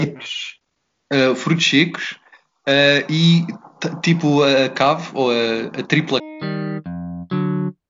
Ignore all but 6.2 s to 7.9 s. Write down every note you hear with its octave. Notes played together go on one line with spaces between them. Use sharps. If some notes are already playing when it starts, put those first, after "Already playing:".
Already playing: D#4
D#3 G3
F2
D3 F#3